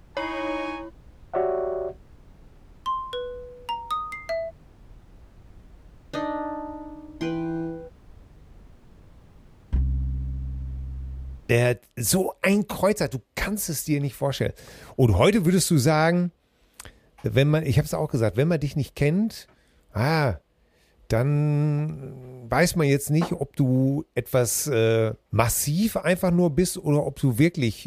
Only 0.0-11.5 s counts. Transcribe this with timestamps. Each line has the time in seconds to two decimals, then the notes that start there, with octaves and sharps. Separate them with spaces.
0.17 D#4 E4 C#5 G#5 A#5 C#6
1.34 F#4 G4 C#5 D5 E5 F#5
2.86 C6
3.13 B4
3.69 A#5
3.91 D#6
4.12 C7
4.29 E5
6.14 D4 D#4 D#5
7.21 E3 B4 G5 C6
9.73 C2 C#4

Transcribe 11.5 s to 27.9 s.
der so ein Kreuz hat, du kannst es dir nicht vorstellen. Und heute würdest du sagen, wenn man, ich habe es auch gesagt, wenn man dich nicht kennt, ah, dann weiß man jetzt nicht, ob du etwas äh, massiv einfach nur bist oder ob du wirklich